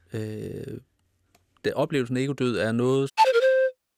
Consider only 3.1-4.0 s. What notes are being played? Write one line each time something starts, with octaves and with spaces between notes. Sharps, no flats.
A5
C5
A#4
C5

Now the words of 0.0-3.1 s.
Øh, det, oplevelsen af egodød er noget,